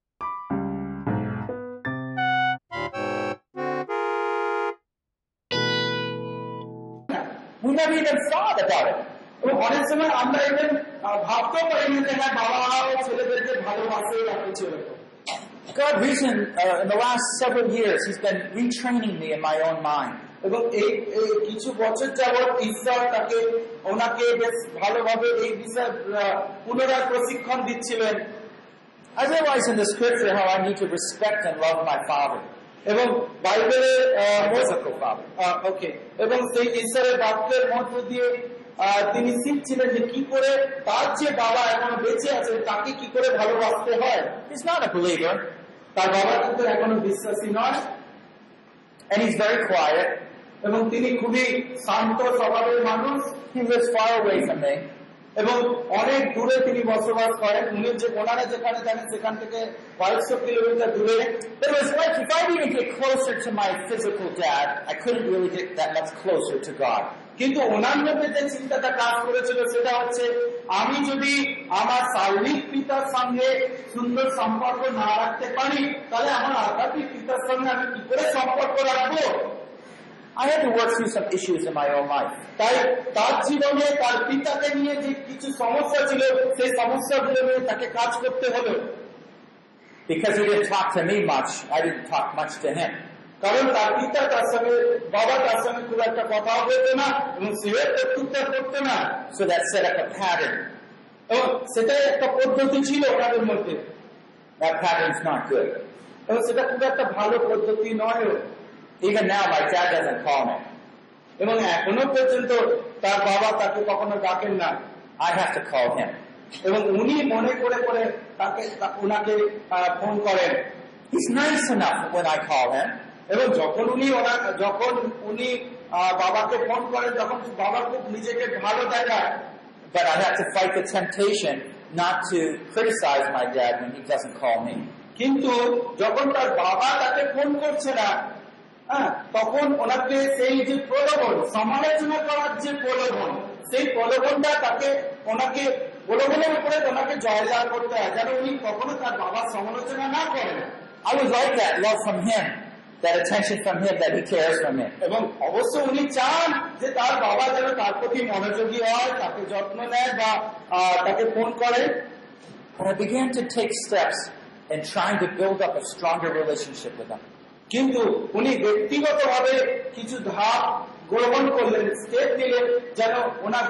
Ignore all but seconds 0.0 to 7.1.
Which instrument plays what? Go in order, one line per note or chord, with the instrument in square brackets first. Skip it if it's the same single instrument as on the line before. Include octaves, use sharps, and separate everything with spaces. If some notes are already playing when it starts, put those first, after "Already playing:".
[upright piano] B5 D6
C#2 G3
B1 G#2
B3
C3 D6 A6
[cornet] F#5
[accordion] D#2 A#2 F5 B5 C6
G#2 B2 C#5 G5 E6
D3 C4 F#4
F4 G#4 A#4
[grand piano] B2 E3 A3 [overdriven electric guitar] B4